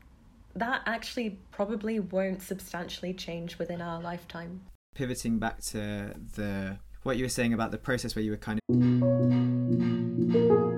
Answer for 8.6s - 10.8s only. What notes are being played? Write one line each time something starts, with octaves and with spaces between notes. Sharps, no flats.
B2
C#5
B2
A#2 F3
A#2 F3
A#4
G#4